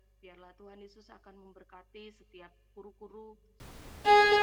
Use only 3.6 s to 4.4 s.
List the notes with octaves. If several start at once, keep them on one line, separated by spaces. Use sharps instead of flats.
G#4